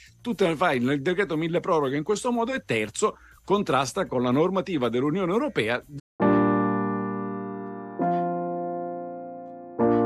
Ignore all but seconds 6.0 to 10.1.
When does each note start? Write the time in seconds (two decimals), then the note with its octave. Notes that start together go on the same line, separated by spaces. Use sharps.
6.20 A#2 G3 D4
7.99 F3 C4 F4
9.78 A#2 A#3 D4 F4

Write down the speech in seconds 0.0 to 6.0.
Tu te ne fai nel decreto mille proroghe in questo modo e terzo contrasta con la normativa dell'Unione Europea